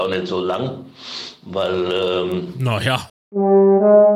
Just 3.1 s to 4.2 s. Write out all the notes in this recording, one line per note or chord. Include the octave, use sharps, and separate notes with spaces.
G3
G#3